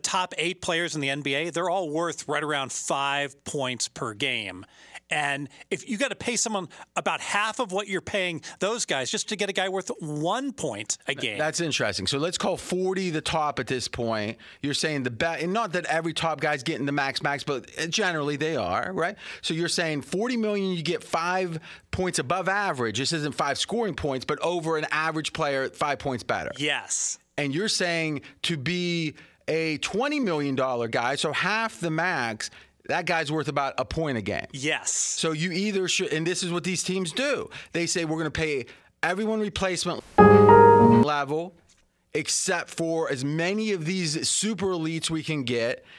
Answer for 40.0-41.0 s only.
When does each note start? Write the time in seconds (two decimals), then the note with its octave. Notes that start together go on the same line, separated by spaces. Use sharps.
40.18 G#2 G3 G#4 G#5
40.49 A#4 A#5
40.79 A#2 G#3